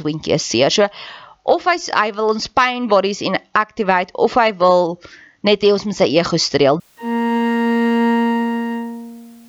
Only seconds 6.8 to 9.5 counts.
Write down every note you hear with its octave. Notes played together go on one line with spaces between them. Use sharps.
A#3 A#5